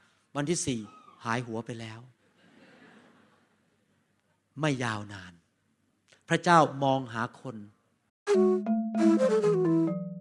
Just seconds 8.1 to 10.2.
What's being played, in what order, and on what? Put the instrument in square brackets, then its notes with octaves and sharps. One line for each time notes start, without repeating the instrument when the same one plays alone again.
[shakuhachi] G#4
[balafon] G#3 [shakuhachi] F#4
[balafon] A3
A3
[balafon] G#3 [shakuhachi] E4
[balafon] F#3 [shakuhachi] C5
[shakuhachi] A4
[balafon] E3 [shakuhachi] G#4
[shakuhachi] F#4
[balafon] E3 [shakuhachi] E4
[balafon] F#3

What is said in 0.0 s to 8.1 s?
วันที่สี่หายหัวไปแล้วไม่ยาวนานพระเจ้ามองหาคน